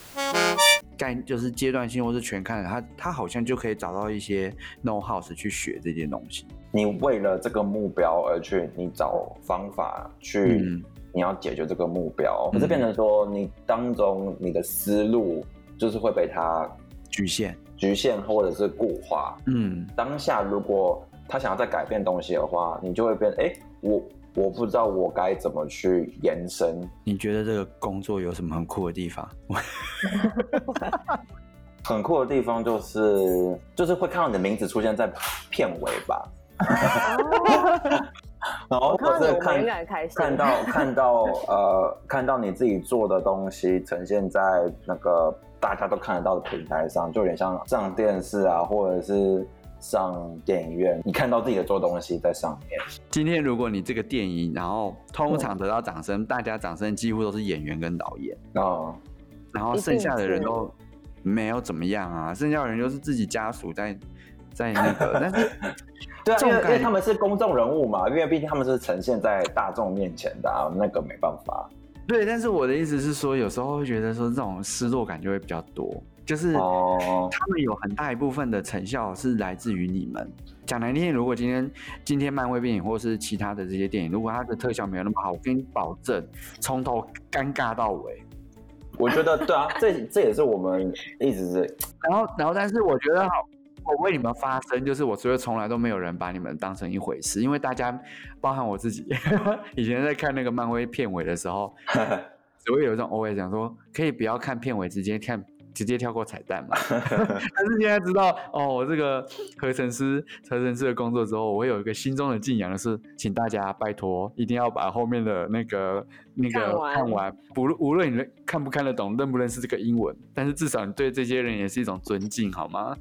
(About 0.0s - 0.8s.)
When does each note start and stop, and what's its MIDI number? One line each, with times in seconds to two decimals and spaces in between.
0.17 0.29 61
0.33 0.51 53
0.33 0.51 56
0.58 0.73 74
0.58 0.73 82
0.58 0.73 86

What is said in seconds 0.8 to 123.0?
概，就是阶段性或是全看的，他他好像就可以找到一些 know how 去学这件东西。你为了这个目标而去，你找方法去，嗯、你要解决这个目标，可是变成说你当中你的思路就是会被他。局限、局限或者是固化。嗯，当下如果他想要再改变东西的话，你就会变。哎、欸，我我不知道我该怎么去延伸。你觉得这个工作有什么很酷的地方？很酷的地方就是，就是会看到你的名字出现在片尾吧。然后或者看看到看到呃看到你自己做的东西呈现在那个大家都看得到的平台上，就有点像上电视啊，或者是上电影院，你看到自己的做东西在上面。今天如果你这个电影，然后通常得到掌声，嗯、大家掌声几乎都是演员跟导演哦，然后剩下的人都没有怎么样啊，剩下的人就是自己家属在在那个，但是。对啊，因为因为他们是公众人物嘛，因为毕竟他们是呈现在大众面前的啊，那个没办法。对，但是我的意思是说，有时候会觉得说这种失落感就会比较多，就是他们有很大一部分的成效是来自于你们。讲难听点，如果今天今天漫威电影或是其他的这些电影，如果它的特效没有那么好，我跟你保证，从头尴尬到尾。我觉得对啊，这这也是我们一直是。然后，然后，但是我觉得好。我为你们发声，就是我觉得从来都没有人把你们当成一回事，因为大家，包含我自己，以前在看那个漫威片尾的时候，只会有一种 OS 讲说，可以不要看片尾，直接看。直接跳过彩蛋嘛？但是现在知道哦，我这个合成师、合成师的工作之后，我会有一个心中的敬仰的是，请大家拜托，一定要把后面的那个那个看完，不无论你看不看得懂、认不认识这个英文，但是至少你对这些人也是一种尊敬，好吗？